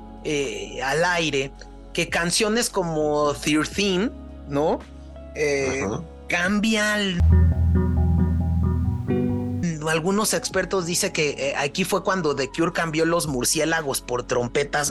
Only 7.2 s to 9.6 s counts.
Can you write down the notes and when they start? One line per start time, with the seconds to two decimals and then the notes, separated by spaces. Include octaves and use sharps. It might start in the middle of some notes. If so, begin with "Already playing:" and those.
Already playing: E2
7.30 B2 F#3
7.52 E2
7.75 B2 F#3
7.97 E2
8.18 B2 F#3
8.40 E2
8.63 B2 F#3
8.85 G2
9.07 D3 G3 B3 F#4
9.29 G2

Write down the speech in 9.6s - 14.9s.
algunos expertos dicen que eh, aquí fue cuando The Cure cambió los murciélagos por trompetas